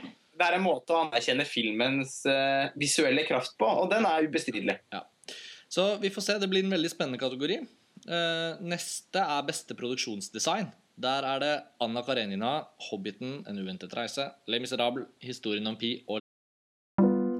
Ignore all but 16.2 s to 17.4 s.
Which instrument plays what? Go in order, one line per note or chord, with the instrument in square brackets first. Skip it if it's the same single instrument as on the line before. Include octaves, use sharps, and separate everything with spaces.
[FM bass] G3 [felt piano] B3 F4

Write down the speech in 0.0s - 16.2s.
det er en måte å anerkjenne filmens uh, visuelle kraft på, og den er ubestridelig. Ja. Så vi får se. Det blir en veldig spennende kategori. Eh, neste er beste produksjonsdesign. Der er det Anna Karenina, 'Hobbiten', 'En uventet reise', 'Les Miserable', 'Historien om Pi' og